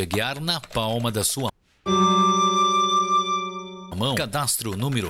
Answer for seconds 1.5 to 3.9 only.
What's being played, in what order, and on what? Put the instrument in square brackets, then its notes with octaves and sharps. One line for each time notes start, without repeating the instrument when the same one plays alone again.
[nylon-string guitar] F#3 G3 [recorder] D6